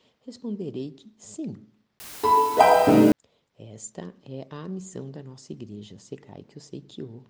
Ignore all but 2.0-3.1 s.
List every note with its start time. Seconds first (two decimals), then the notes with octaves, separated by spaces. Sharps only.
2.23 A4 B5
2.57 B4 D#5 E5 G5
2.87 D3 G3 A3 D#4